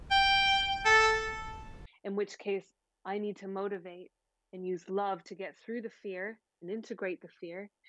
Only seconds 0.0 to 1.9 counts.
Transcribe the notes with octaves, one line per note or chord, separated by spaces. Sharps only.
G5
A4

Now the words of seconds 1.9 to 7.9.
in which case I need to motivate and use love to get through the fear and integrate the fear